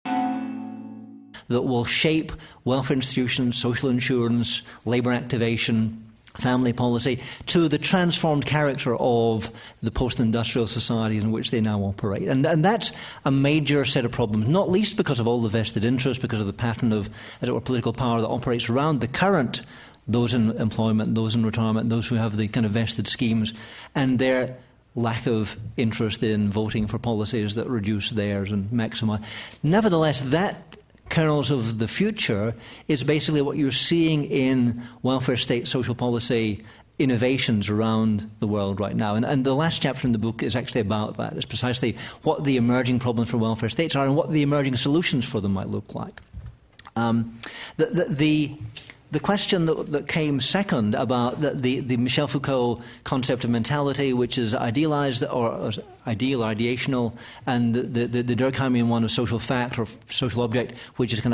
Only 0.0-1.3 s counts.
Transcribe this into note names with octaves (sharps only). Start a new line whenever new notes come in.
A2 C4 C#4 F#5 A5 B5